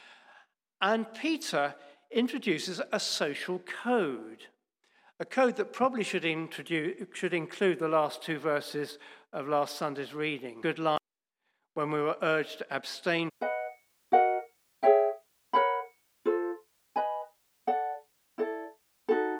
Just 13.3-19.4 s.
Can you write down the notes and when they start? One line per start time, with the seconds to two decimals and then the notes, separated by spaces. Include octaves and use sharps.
13.41 B4 D#5 F#5
14.12 F#4 A#4 D#5 F#5
14.83 G#4 C#5 E5 G5
15.53 A#4 C#5 F#5 B5
16.25 F4 A4 C5
16.96 B4 D#5 G#5 B5
17.67 A4 D5 F#5
18.38 E4 A4 D5
19.09 D#4 F#4 A4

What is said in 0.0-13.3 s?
And Peter introduces a social code, a code that probably should, introduce, should include the last two verses of last Sunday's reading. Good life, when we were urged to abstain